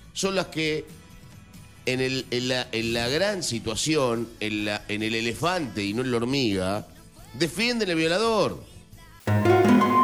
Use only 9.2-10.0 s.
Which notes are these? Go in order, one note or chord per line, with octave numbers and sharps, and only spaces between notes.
G#2
F4 F#4
G#3 B3
C6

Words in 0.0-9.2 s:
son las que en, el, en, la, en la gran situación, en, la, en el elefante y no en la hormiga, defienden al violador.